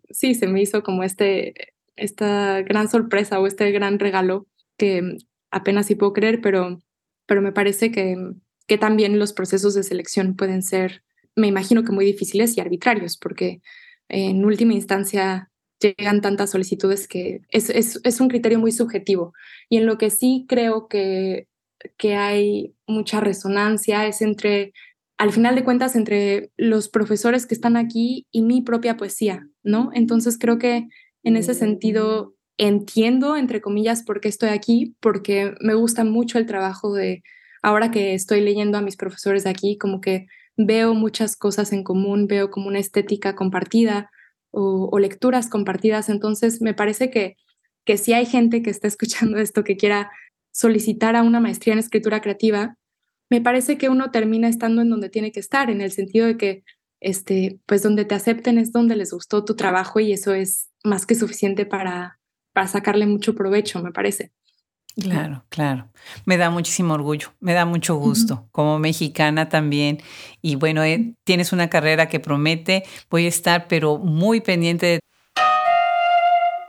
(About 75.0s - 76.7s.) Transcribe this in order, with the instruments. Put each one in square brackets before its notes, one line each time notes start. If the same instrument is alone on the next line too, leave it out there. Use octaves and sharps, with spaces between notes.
[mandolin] F#4 D#5 [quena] D#6
[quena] F5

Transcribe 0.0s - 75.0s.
sí, se me hizo como este, esta gran sorpresa o este gran regalo que apenas sí puedo creer, pero, pero me parece que, que también los procesos de selección pueden ser, me imagino que muy difíciles y arbitrarios, porque en última instancia llegan tantas solicitudes que es, es, es, un criterio muy subjetivo. Y en lo que sí creo que, que hay mucha resonancia es entre al final de cuentas entre los profesores que están aquí y mi propia poesía, ¿no? Entonces creo que en ese sentido entiendo, entre comillas, por qué estoy aquí, porque me gusta mucho el trabajo de, ahora que estoy leyendo a mis profesores de aquí, como que veo muchas cosas en común, veo como una estética compartida o, lecturas compartidas, entonces me parece que, que si hay gente que está escuchando esto que quiera solicitar a una maestría en escritura creativa, me parece que uno termina estando en donde tiene que estar, en el sentido de que, este, pues donde te acepten es donde les gustó tu trabajo y eso es más que suficiente para, para sacarle mucho provecho, me parece. Claro, claro. Me da muchísimo orgullo, me da mucho gusto, como mexicana también. Y bueno, eh, tienes una carrera que promete, voy a estar pero muy pendiente de